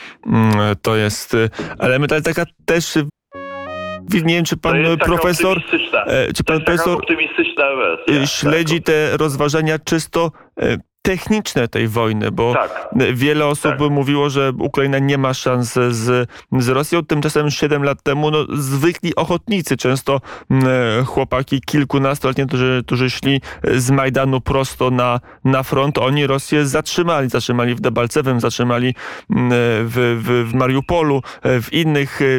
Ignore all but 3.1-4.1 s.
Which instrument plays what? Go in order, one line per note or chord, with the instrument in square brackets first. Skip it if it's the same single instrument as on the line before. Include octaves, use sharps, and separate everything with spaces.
[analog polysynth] F#2 [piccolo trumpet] C#5
[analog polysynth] C#4
[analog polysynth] F#3 [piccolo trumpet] D#5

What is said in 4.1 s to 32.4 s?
nie wiem, czy pan profesor, czy pan profesor śledzi tak. te rozważania czysto techniczne tej wojny, bo tak, wiele osób tak. mówiło, że Ukraina nie ma szans z, z Rosją. Tymczasem 7 lat temu no, zwykli ochotnicy, często mm, chłopaki kilkunastoletni, którzy, którzy szli z Majdanu prosto na, na front, oni Rosję zatrzymali. Zatrzymali w Debalcewem, zatrzymali mm, w, w, w Mariupolu, w innych